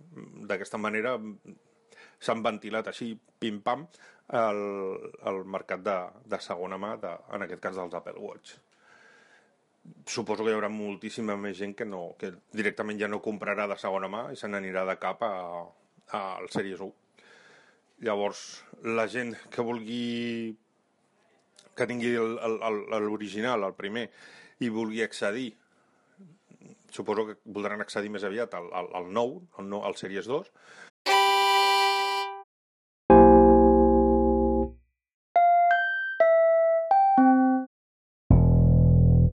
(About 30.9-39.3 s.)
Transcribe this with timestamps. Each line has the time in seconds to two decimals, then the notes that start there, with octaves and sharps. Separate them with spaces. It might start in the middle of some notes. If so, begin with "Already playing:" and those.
31.06 G4 B5
33.10 B1 A#3 E4 G4 C5 G#5
35.36 F5
35.71 G6
36.20 E5
36.91 G5
37.18 C4
38.30 E1